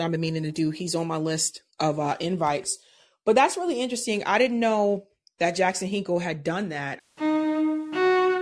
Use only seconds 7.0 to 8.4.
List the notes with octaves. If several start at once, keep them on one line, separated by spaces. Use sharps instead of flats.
D#4
F#4